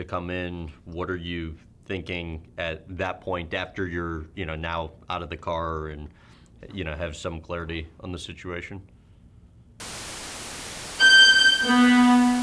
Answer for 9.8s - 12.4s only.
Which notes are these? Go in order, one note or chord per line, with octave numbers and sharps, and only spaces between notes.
G6
B3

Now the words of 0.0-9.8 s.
to come in, what are you thinking at that point after you're, you know, now out of the car and, you know, have some clarity on the situation?